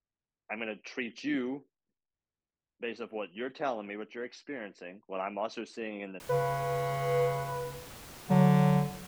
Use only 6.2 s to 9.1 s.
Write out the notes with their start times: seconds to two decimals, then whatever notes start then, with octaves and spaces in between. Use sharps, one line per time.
6.29 C#3 B4
8.30 D3 F#3